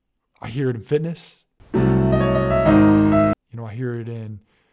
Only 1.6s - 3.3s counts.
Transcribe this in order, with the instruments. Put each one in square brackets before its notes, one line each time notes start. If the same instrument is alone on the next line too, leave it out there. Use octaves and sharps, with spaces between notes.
[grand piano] C2 C3 F#3 A3
D#5
C#5
D#5
E5
G#1 G#2 D#3 D#5
E5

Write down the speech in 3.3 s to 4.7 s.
you know, I hear it in